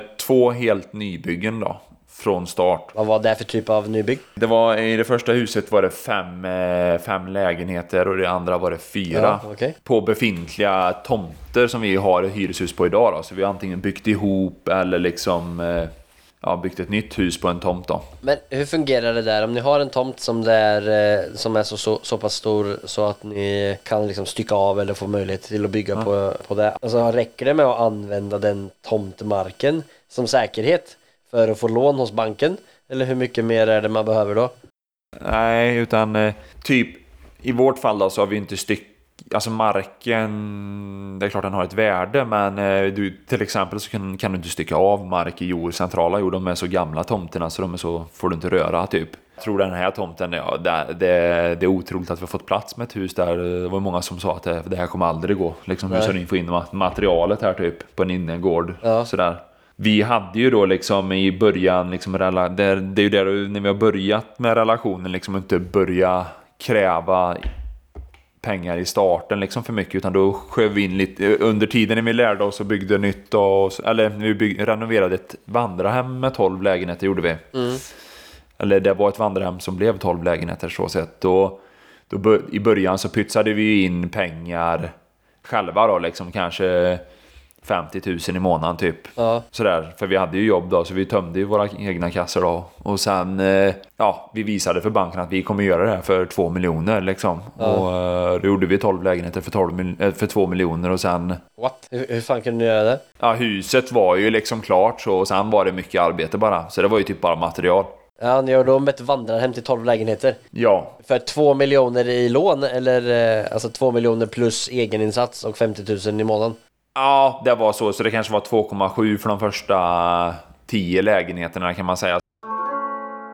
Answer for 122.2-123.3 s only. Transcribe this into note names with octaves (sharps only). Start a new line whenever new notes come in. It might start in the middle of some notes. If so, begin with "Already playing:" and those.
A3
C5
F4
C#4